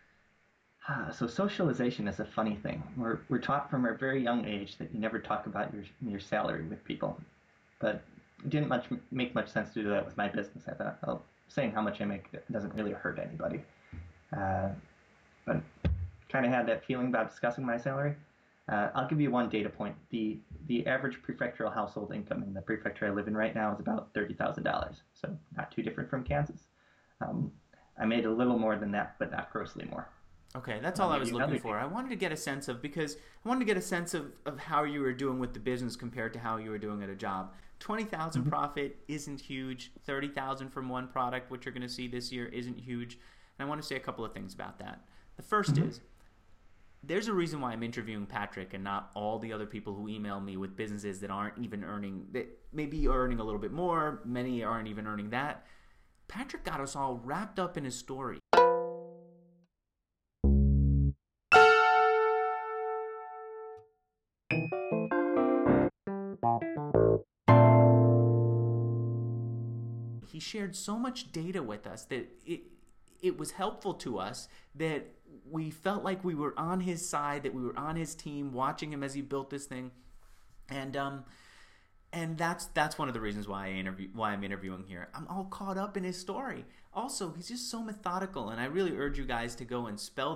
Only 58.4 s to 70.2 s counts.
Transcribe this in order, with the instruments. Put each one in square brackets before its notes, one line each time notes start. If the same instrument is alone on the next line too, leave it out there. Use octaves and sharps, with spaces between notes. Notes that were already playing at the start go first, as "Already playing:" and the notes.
[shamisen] F3 B4
[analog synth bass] C#2
[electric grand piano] A4 F#5 F6 E7
[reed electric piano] B2 D#3 E3 [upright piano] D#7
[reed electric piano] F#4 D5 F5
E3 A3 C5
[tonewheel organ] D4 F4 C5 [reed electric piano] F5
[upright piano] C4 [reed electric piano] A#4 E5 D6
[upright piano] G1 C2 C3
[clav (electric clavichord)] G3
A#2
E4
D3
A1
[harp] A#2 A3 C4 D4 C6 C7